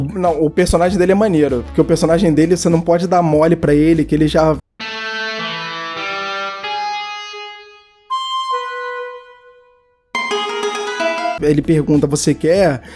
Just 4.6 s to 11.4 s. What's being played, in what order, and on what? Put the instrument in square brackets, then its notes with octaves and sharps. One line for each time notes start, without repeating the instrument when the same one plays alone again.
[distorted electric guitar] A3
E3
G3
G#4
[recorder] C6
B4
[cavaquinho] C6
G#4
A#4
G#4
G#5
B4
E4
F5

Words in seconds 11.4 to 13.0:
Ele pergunta: você quer